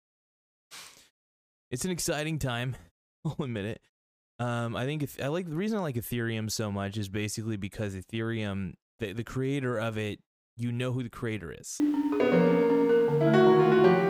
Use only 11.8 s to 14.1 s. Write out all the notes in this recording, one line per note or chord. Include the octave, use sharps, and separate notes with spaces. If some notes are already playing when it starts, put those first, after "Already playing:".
Already playing: D4
C#4
G#4
B3
F3 A#3
C#4
C#4
A#4
D3
E4
A3
F#4
D#3 E4
F4
A3
F#4
F3 G4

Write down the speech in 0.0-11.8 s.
It's an exciting time. I'll admit it. Um, I think if I like the reason I like Ethereum so much is basically because Ethereum the, the creator of it, you know who the creator is.